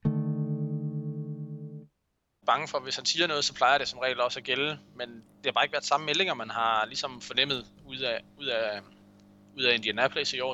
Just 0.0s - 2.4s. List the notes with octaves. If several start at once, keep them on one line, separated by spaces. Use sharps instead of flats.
D3 D#3 A3